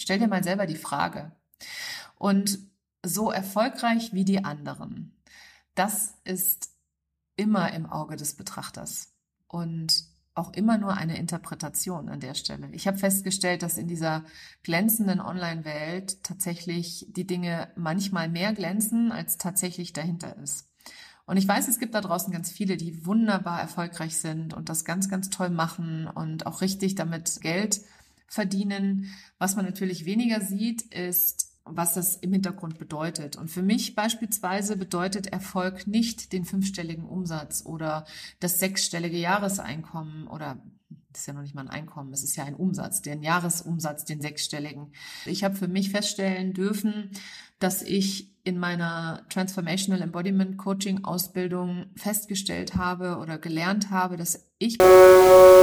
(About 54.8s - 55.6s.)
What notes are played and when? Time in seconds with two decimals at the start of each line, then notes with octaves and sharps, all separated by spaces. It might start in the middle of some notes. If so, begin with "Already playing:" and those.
Already playing: F#3
55.21 F#3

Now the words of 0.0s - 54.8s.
Stell dir mal selber die Frage. Und so erfolgreich wie die anderen, das ist immer im Auge des Betrachters und auch immer nur eine Interpretation an der Stelle. Ich habe festgestellt, dass in dieser glänzenden Online-Welt tatsächlich die Dinge manchmal mehr glänzen, als tatsächlich dahinter ist. Und ich weiß, es gibt da draußen ganz viele, die wunderbar erfolgreich sind und das ganz, ganz toll machen und auch richtig damit Geld verdienen. Was man natürlich weniger sieht, ist was das im Hintergrund bedeutet. Und für mich beispielsweise bedeutet Erfolg nicht den fünfstelligen Umsatz oder das sechsstellige Jahreseinkommen oder das ist ja noch nicht mal ein Einkommen, es ist ja ein Umsatz, den Jahresumsatz, den sechsstelligen. Ich habe für mich feststellen dürfen, dass ich in meiner Transformational Embodiment Coaching Ausbildung festgestellt habe oder gelernt habe, dass ich